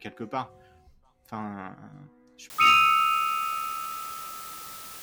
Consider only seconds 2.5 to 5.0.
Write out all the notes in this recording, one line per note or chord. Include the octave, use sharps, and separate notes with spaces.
D#6 E6 C#7 D#7 F7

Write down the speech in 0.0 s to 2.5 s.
quelque part. Enfin, je